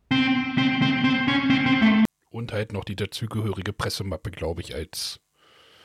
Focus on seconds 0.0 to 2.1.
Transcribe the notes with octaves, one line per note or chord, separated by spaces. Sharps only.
C4
C4
C4
C4
C#4
C4
C4
A3